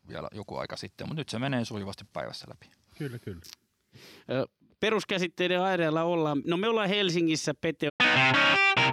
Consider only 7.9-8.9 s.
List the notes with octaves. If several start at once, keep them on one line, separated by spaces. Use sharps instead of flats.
B3 D#4
C3
C#4 D#4
G4
C3 A#4